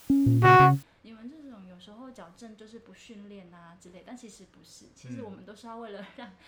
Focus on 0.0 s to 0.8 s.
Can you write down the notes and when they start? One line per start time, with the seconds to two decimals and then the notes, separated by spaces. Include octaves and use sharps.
0.10 C#4
0.26 A#2
0.43 C#3 F#4
0.59 C#3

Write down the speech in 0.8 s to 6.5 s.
你们这种有时候矫正就是不训练啊之类，但其实不是，其实我们都是要为了让